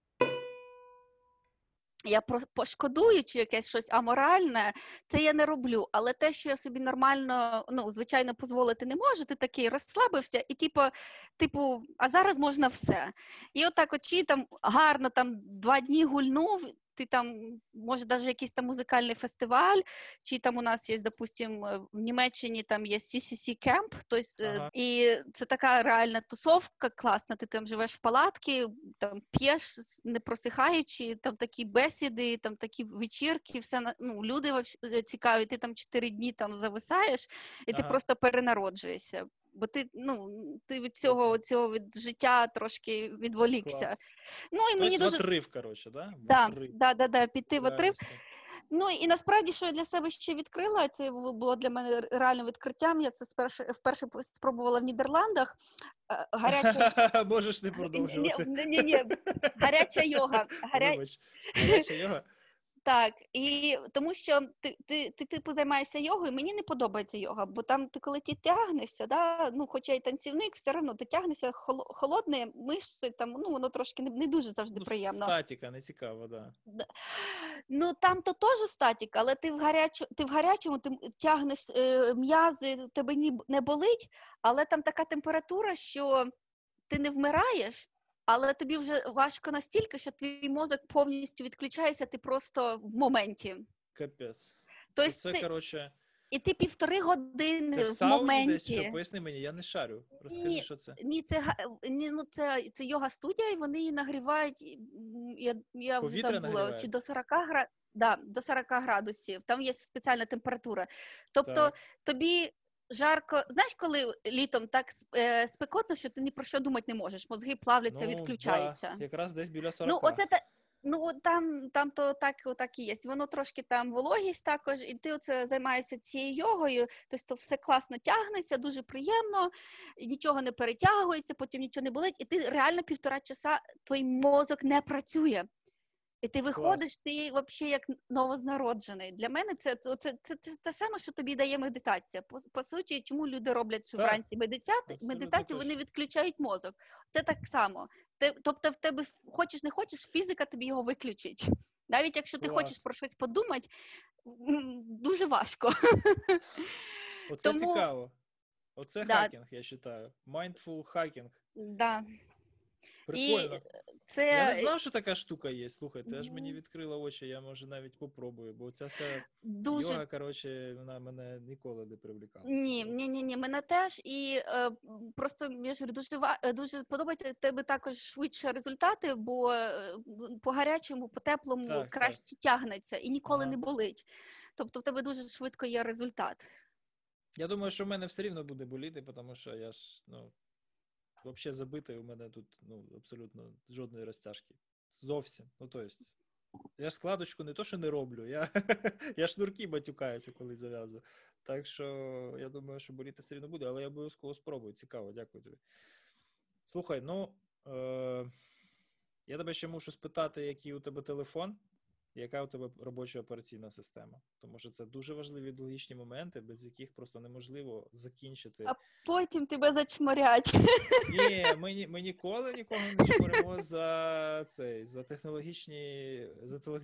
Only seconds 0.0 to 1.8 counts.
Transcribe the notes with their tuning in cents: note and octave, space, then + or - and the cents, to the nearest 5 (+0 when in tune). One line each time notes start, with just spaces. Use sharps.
B4 +5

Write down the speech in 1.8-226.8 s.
Я пошкодую чи якесь щось аморальне, це я не роблю. Але те, що я собі нормально, ну звичайно, дозволити не можу, ти такий розслабився, і типу, типу, а зараз можна все. І отак, от чи там гарно там два дні гульнув, ти там, може, навіть якийсь там музикальний фестиваль, чи там у нас є, допустим, е, в Німеччині там є CCC Camp, тобто, Ага. і це така реальна тусовка класна, ти там живеш в палатці, там п'єш, не просихаючи, там такі бесіди, там такі вечірки, все ну, люди цікаві, ти там чотири дні там зависаєш, і ти просто перенароджуєшся. Бо ти, ну, ти від цього, цього від життя трошки відволікся. Клас. Ну і мені Тобто в дуже отрив, коротше, да? В да, отрив да, да, да, піти в отрив. Ну і насправді, що я для себе ще відкрила, це було для мене реальним відкриттям. Я це сперше вперше спробувала в Нідерландах. Е, Гаряча Можеш не продовжувати. ні, ні, ні, гаряча йога. Гаря... Вибач. Гаряча йога. Так, і тому що ти, ти, ти типу займаєшся йогою, мені не подобається йога, бо там ти коли ти тягнешся, да, ну хоча й танцівник, все одно ти тягнешся холодне, мишці, там, ну воно трошки не, не дуже завжди ну, приємно. Статіка, не цікаво, да. Ну там то теж статіка, але ти в гарячу, ти в гарячому ти тягнеш е, м'язи, тебе ні, не болить, але там така температура, що ти не вмираєш. Але тобі вже важко настільки, що твій мозок повністю відключається, ти просто в моменті. Капець. Тобто це, це, коротше... І ти півтори години це в, в моменті. десь, що поясни мені, я не шарю. Розкажи, ні, що це. Ні, це ні, ну це, це йога студія, і вони її нагрівають. Я я вже забула, чи до 40 градусів. Да, до 40 градусів. Там є спеціальна температура. Тобто так. тобі жарко. Знаєш, коли літом так е, спекотно, що ти ні про що думати не можеш, мозги плавляться, ну, відключаються. Да, якраз десь біля 40. Ну, от це, ну там там то так так і є. Воно трошки там вологість також, і ти оце займаєшся цією йогою, тобто все класно тягнеться, дуже приємно, нічого не перетягується, потім нічого не болить, і ти реально півтора часа твій мозок не працює. І ти виходиш, ти взагалі як новознароджений. Для мене це це, це, це, це те саме, що тобі дає медитація. По, по суті, чому люди роблять цю вранці медитацію, медитацію, вони відключають мозок. Це так само. Ти, тобто, в тебе хочеш не хочеш, фізика тобі його виключить. Навіть якщо ти Клас. хочеш про щось подумати, дуже важко. Оце Тому... цікаво. Оце да. хакінг, я вважаю. Mindful hacking. Да. Прикольно. І це... Я не знав, що така штука є. Слухайте, аж мені відкрила очі, я може навіть попробую, бо ця вся Дуже... йога, коротше, вона мене ніколи не привлікала. Ні, ні, ні, ні, мене теж. І е, просто я ж дуже е, дуже подобається тебе також швидше результати, бо е, по гарячому, по теплому так, краще так. тягнеться і ніколи ага. не болить. Тобто в тебе дуже швидко є результат. Я думаю, що в мене все рівно буде боліти, тому що я ж ну взагалі забитий, у мене тут ну, абсолютно жодної розтяжки. Зовсім. Ну, то есть, я складочку не то, що не роблю, я я шнурки батюкаюся, коли зав'язую. Так що я думаю, що боліти все рівно буде, але я обов'язково спробую. Цікаво, дякую тобі. Слухай, ну е- я тебе ще мушу спитати, який у тебе телефон яка у тебе робоча операційна система? Тому що це дуже важливі логічні моменти, без яких просто неможливо закінчити. А потім тебе зачморять. Ні, ми ми ніколи нікого не чморимо за цей за технологічні за